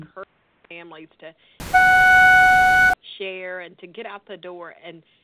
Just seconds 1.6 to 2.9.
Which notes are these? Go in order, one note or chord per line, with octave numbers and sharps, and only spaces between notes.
F#5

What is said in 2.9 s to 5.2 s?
share and to get out the door and